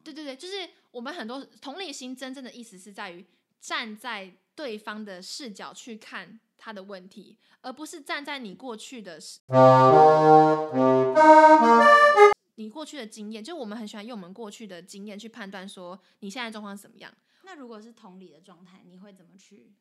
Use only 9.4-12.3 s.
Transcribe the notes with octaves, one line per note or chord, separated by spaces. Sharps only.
C3
D#3
C3
D#4
A#3
D5
G#4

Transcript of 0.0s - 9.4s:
对对对，就是我们很多同理心真正的意思是在于站在对方的视角去看。他的问题，而不是站在你过去的、